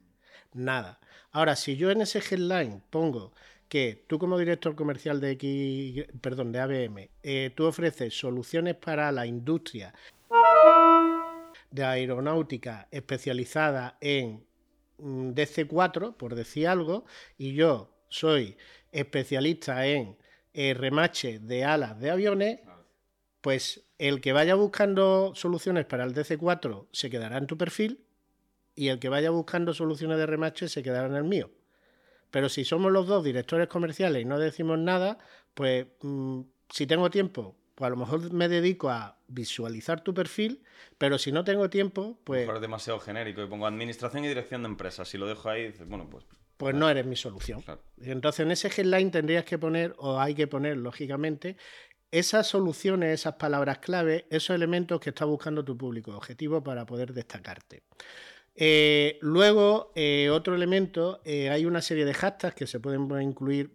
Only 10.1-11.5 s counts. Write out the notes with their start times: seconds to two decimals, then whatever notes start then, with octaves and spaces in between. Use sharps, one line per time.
10.33 A#4
10.44 E5
10.54 D#5
10.65 E4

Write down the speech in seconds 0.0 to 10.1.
Nada. Ahora, si yo en ese headline pongo que tú como director comercial de X, perdón, de ABM, eh, tú ofreces soluciones para la industria